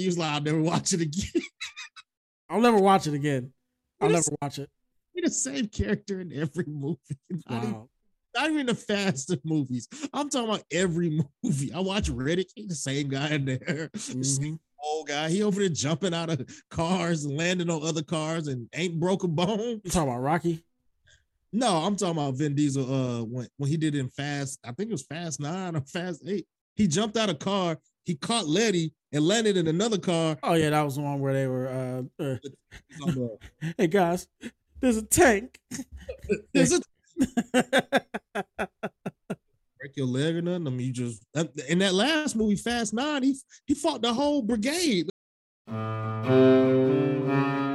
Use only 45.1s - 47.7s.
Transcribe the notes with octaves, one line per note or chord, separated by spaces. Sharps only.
A2
C3
D3
C#3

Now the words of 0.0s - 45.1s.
You was like, I'll never watch it again. I'll never watch it again. I'll never watch it. Be the same character in every movie. Not, even, Wow. not even the fastest movies. I'm talking about every movie. I watch Riddick. He the same guy in there. Mhm. Old guy. He over there jumping out of cars and landing on other cars and ain't broke a bone. You talking about Rocky? No, I'm talking about Vin Diesel. Uh, when when he did it in Fast, I think it was Fast Nine or Fast Eight. He jumped out of car. He caught Letty and landed in another car. Oh yeah, that was the one where they were. Uh, uh, He's on the- hey guys, there's a tank. There's a break your leg or nothing. I mean, you just in that last movie, Fast Nine, he he fought the whole brigade.